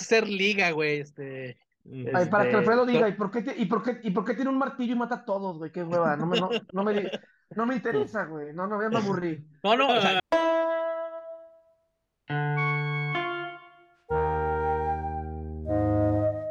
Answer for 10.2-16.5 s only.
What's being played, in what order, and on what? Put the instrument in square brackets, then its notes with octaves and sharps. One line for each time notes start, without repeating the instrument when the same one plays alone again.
[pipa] E4
[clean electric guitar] D3
[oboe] C#6
[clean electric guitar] F4
[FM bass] D#2 [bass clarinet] A#4 [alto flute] G5
[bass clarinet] G#2 [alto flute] D#5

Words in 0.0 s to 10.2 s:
hacer liga, güey. Este. Ay, para que Este, Alfredo diga, ¿y por qué, ti- y por qué, y por qué tiene un martillo y mata a todos, güey? Qué hueva, no me, no, no me, no me interesa, güey. No, no, ya me aburrí. No, no, o sea,